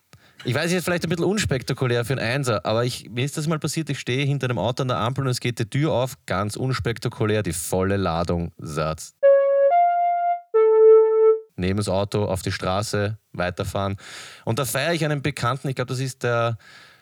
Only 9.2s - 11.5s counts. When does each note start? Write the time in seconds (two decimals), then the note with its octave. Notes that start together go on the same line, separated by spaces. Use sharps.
9.23 C#5
9.71 F5
10.54 A4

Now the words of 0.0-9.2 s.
Ich weiß, jetzt vielleicht ein bisschen unspektakulär für einen Einser, aber ich, mir ist das mal passiert, ich stehe hinter einem Auto an der Ampel und es geht die Tür auf, ganz unspektakulär, die volle Ladung Satz.